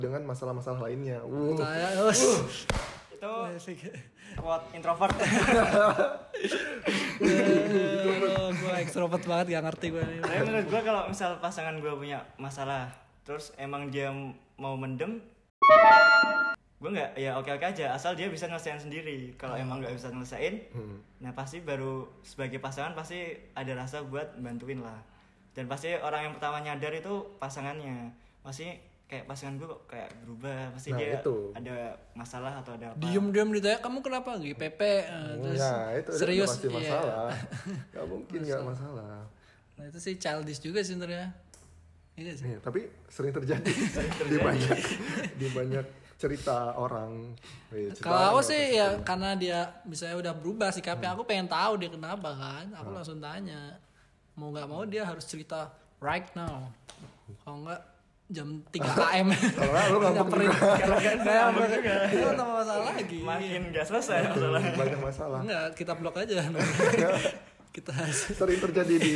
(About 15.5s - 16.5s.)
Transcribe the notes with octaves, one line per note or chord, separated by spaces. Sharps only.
C#6
D#5
E5
A5
F6